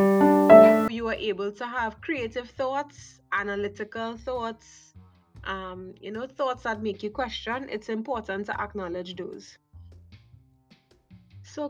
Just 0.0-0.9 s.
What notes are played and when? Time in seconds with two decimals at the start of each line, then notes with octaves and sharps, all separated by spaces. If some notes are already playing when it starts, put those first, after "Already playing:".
Already playing: G3
0.21 D4
0.50 A3 E5